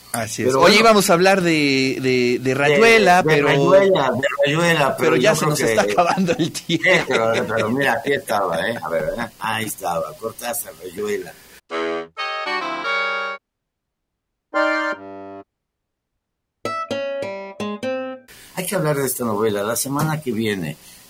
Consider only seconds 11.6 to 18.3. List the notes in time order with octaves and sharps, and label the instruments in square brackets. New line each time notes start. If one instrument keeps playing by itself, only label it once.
[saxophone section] E2
G4 A4 C#5 D#5
G3 D4 F#4
D2 F3 C4 E4
G3 G#4 A#4 C#5
[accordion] D#4 D5 G5 C6 F6
G2
[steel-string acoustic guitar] E5
C#4
G3
G#3
C4